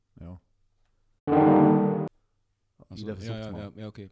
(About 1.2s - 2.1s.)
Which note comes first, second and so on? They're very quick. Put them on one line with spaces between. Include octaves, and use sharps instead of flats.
D3 D#3 D4 G3 A#3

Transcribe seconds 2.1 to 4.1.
Also, ja, ja, ja, ja, okay.